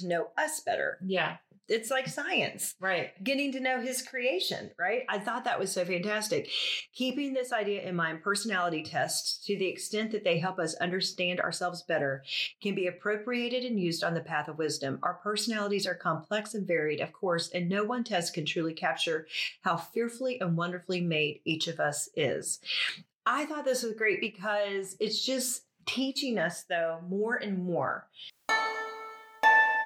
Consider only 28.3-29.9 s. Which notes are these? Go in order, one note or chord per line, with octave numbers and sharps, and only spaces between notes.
A4
A5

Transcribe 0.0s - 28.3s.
to know us better. Yeah. It's like science, Right. getting to know His creation, right? I thought that was so fantastic. Keeping this idea in mind, personality tests, to the extent that they help us understand ourselves better, can be appropriated and used on the path of wisdom. Our personalities are complex and varied, of course, and no one test can truly capture how fearfully and wonderfully made each of us is. I thought this was great because it's just teaching us, though, more and more